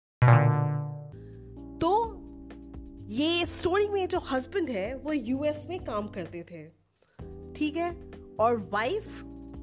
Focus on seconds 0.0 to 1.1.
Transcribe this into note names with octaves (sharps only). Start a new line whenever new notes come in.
B2
A#2
D3